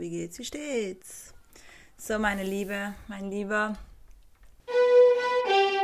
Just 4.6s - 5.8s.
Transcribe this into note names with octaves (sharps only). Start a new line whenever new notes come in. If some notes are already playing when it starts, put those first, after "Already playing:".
B4
B4
G4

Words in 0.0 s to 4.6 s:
Wie geht's? Wie steht's? So, meine Liebe, mein Lieber.